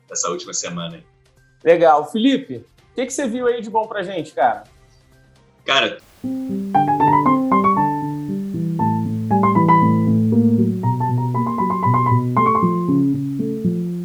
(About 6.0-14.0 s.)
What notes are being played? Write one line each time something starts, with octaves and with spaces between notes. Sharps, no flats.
C4
G3
D3 G5
G#5
D3 A5
A#5
B5
C4 C6
G3 C6
C#6
D3 A5
D3
G3
E3
A2 A5
A2
G3 G#5
C6
E3 B5
B5
A2
A2
A#3
F#3
B2 A#5
A5
B2
A#5
A#3 B5
C6
F#3 B5
C6
B2 B5
C6
B5
B2
A3 C6
C#6
C6
F3
C#3
C#3
A3
F3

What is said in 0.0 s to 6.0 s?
dessa última semana. Legal. Felipe, o que, que você viu aí de bom pra gente, cara? Cara,